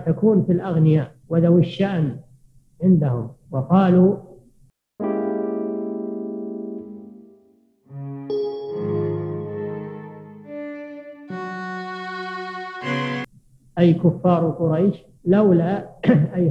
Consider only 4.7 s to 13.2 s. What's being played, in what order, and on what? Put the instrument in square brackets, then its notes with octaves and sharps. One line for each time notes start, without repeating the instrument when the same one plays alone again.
[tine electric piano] G#3 A#3 C#4 E4 G4
[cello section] C#3
[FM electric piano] G#4
[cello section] G#2 D#3 F3
D#3 G#3 A4
[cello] D4
[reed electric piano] F#3 [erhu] F#4
[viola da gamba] C#3 F#3 B3 [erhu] C6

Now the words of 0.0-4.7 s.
تكون في الأغنياء وذوي الشأن عندهم. وقالوا